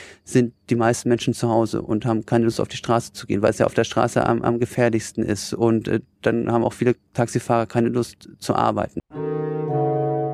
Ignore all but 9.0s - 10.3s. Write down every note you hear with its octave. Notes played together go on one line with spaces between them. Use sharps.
D#3 C#4 F#4 A4
C#3 E4 A4 D#5 F#5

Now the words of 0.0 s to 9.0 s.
sind die meisten Menschen zu Hause und haben keine Lust auf die Straße zu gehen, weil es ja auf der Straße am, am gefährlichsten ist. Und äh, dann haben auch viele Taxifahrer keine Lust zu arbeiten.